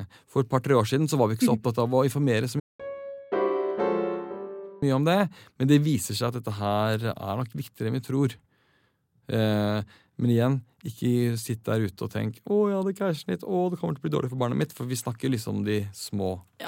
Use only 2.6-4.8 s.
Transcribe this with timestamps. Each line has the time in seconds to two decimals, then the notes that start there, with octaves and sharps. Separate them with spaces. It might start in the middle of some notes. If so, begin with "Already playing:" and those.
2.79 C#5
3.32 G3 D4 E4 F#4 G4 C5
3.77 F3 G#3 C#4 F#4 A4 C5
4.31 G3